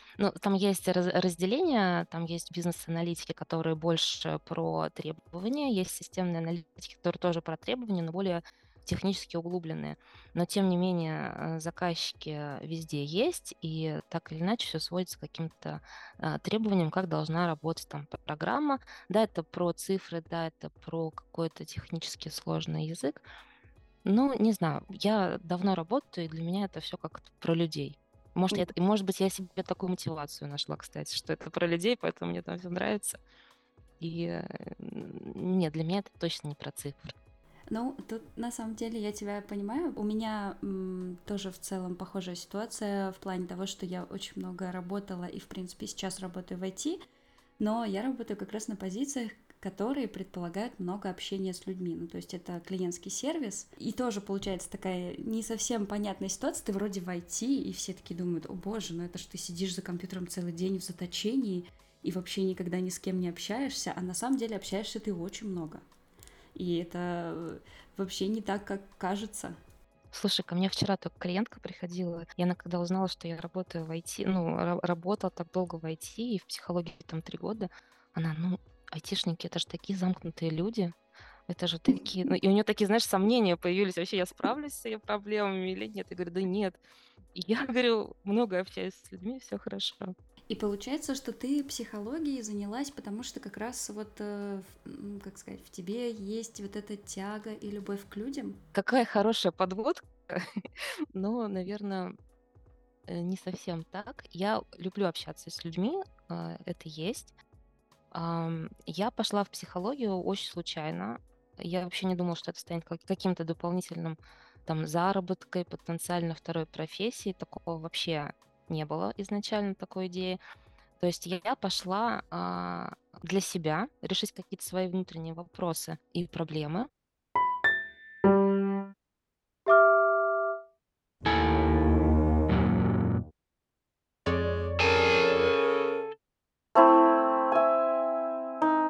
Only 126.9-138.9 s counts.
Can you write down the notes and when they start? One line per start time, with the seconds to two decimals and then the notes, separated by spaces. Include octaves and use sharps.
127.35 B5
127.64 A6
128.24 G3
129.66 G4 E5 D6 F6
131.26 D#2 E4 A4 G#5
132.49 F#2 A#2 F#3
134.26 F2 G#3 C#5 D5
134.80 C#3 A4 A#4 G#5 A5
136.75 A3 C4 E4
137.52 E5 G#5
138.62 D#4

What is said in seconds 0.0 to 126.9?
Ну, там есть раз- разделение, там есть бизнес-аналитики, которые больше про требования, есть системные аналитики, которые тоже про требования, но более технически углубленные. Но, тем не менее, э, заказчики везде есть, и так или иначе все сводится к каким-то а, требованиям, как должна работать там программа. Да, это про цифры, да, это про какой-то технически сложный язык. Ну, не знаю, я давно работаю, и для меня это все как про людей. Может, я, может быть, я себе такую мотивацию нашла, кстати, что это про людей, поэтому мне там все нравится. И э, нет, для меня это точно не про цифры. Ну, тут на самом деле я тебя понимаю. У меня м, тоже в целом похожая ситуация в плане того, что я очень много работала и, в принципе, сейчас работаю в IT, но я работаю как раз на позициях, которые предполагают много общения с людьми. Ну, то есть это клиентский сервис. И тоже получается такая не совсем понятная ситуация. Ты вроде в IT, и все такие думают, о боже, ну это же ты сидишь за компьютером целый день в заточении и вообще никогда ни с кем не общаешься, а на самом деле общаешься ты очень много. И это вообще не так, как кажется. Слушай, ко мне вчера только клиентка приходила. И она когда узнала, что я работаю в IT, ну, работала так долго в IT и в психологии там три года, она, ну, айтишники, это же такие замкнутые люди. Это же такие... Ну, и у нее такие, знаешь, сомнения появились. Вообще я справлюсь с ее проблемами или нет? Я говорю, да нет. И я говорю, много общаюсь с людьми, все хорошо. И получается, что ты психологией занялась, потому что как раз вот, э, как сказать, в тебе есть вот эта тяга и любовь к людям. Какая хорошая подводка. Но, наверное, э, не совсем так. Я люблю общаться с людьми, э, это есть. Я пошла в психологию очень случайно. Я вообще не думала, что это станет каким-то дополнительным там заработкой, потенциально второй профессией. Такого вообще не было изначально такой идеи. То есть я пошла а, для себя решить какие-то свои внутренние вопросы и проблемы.